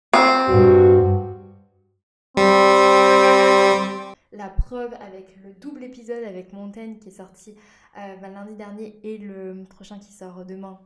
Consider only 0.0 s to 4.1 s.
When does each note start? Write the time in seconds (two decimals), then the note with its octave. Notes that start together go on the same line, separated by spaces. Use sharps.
0.14 C4
0.48 G2 F#4
2.37 G3 C4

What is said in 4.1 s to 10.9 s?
La preuve avec le double épisode avec Montaigne qui est sorti euh, bah, lundi dernier et le prochain qui sort demain.